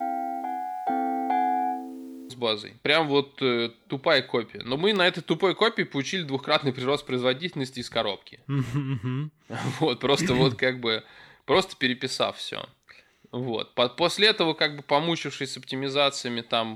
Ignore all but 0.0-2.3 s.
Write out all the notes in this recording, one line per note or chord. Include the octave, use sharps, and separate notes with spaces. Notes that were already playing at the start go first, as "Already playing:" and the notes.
Already playing: C4 E4 A4 F5 G5
F#5 G#5
C4 E4 A4 F5 G5
F#5 G#5